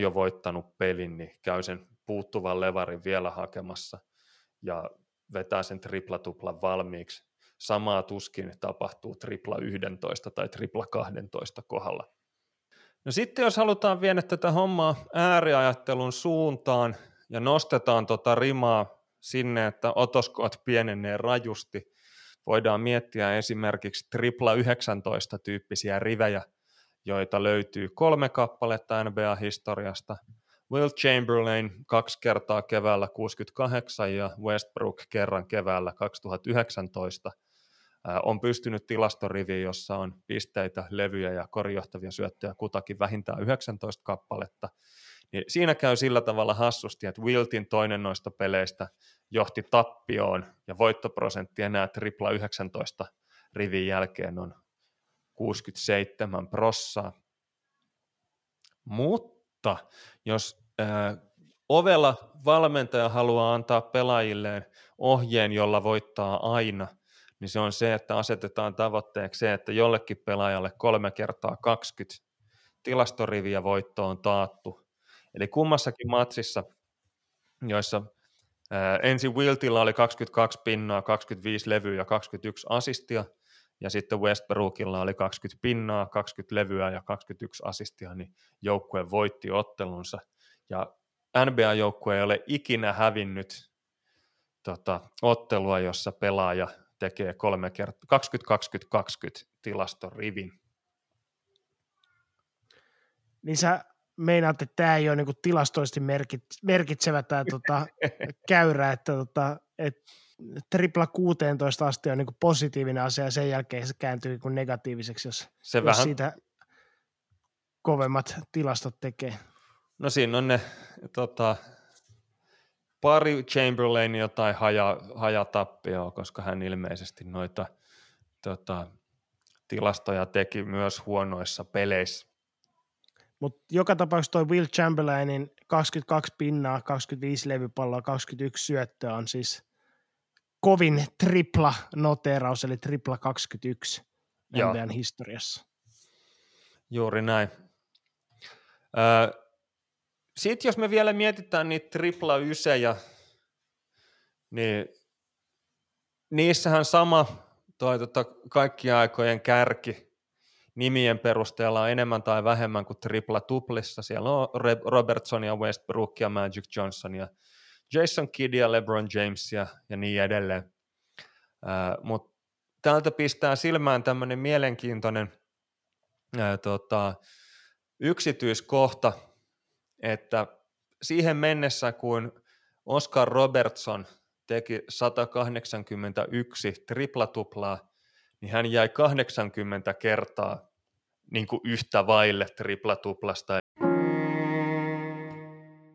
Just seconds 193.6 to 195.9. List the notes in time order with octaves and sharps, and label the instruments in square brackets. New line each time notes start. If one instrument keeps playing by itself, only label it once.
[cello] D#3 [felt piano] F3 C#4 F4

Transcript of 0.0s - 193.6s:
jo voittanut pelin, niin käy sen puuttuvan levarin vielä hakemassa ja vetää sen tripla-tuplan valmiiksi. Samaa tuskin tapahtuu tripla 11 tai tripla 12 kohdalla. No sitten jos halutaan viedä tätä hommaa ääriajattelun suuntaan ja nostetaan tota rimaa sinne, että otoskoot pienenee rajusti, voidaan miettiä esimerkiksi tripla 19 tyyppisiä rivejä, joita löytyy kolme kappaletta NBA-historiasta. Will Chamberlain kaksi kertaa keväällä 68 ja Westbrook kerran keväällä 2019 on pystynyt tilastoriviin, jossa on pisteitä, levyjä ja korjohtavia syöttöjä kutakin vähintään 19 kappaletta. Niin siinä käy sillä tavalla hassusti, että Wiltin toinen noista peleistä johti tappioon ja voittoprosentti enää tripla 19 rivin jälkeen on 67 prossaa. Mutta jos äh, ovella valmentaja haluaa antaa pelaajilleen ohjeen, jolla voittaa aina, niin se on se, että asetetaan tavoitteeksi se, että jollekin pelaajalle kolme kertaa 20 tilastoriviä voitto on taattu. Eli kummassakin matsissa, joissa ää, ensin Wiltillä oli 22 pinnaa, 25 levyä ja 21 asistia, ja sitten Westbrookilla oli 20 pinnaa, 20 levyä ja 21 asistia, niin joukkue voitti ottelunsa. Ja NBA-joukkue ei ole ikinä hävinnyt tota, ottelua, jossa pelaaja tekee kolme kertaa 20-20-20 tilastorivin. Niin sä meinaat, että tämä ei ole niinku tilastoisesti merkitsevä tämä tota, käyrä, että tota, et tripla 16 asti on niinku positiivinen asia ja sen jälkeen se kääntyy niinku negatiiviseksi, jos, se jos vähän... siitä kovemmat tilastot tekee. No siinä on ne tota, pari Chamberlainia tai haja, hajatappioa, koska hän ilmeisesti noita tota, tilastoja teki myös huonoissa peleissä. Mutta joka tapauksessa toi Will Chamberlainin 22 pinnaa, 25 levypalloa, 21 syöttöä on siis kovin tripla noteraus, eli tripla 21 NBAn historiassa. Juuri näin. Öö, sitten jos me vielä mietitään niitä tripla ysejä, niin niissähän sama toi tota, kaikkien aikojen kärki nimien perusteella on enemmän tai vähemmän kuin tripla tuplissa. Siellä on Robertson ja Westbrook ja Magic Johnson ja Jason Kidd ja LeBron James ja, niin edelleen. Äh, Mutta täältä pistää silmään tämmöinen mielenkiintoinen ää, tota, yksityiskohta, että siihen mennessä, kun Oscar Robertson teki 181 triplatuplaa, niin hän jäi 80 kertaa niin kuin yhtä vaille triplatuplasta,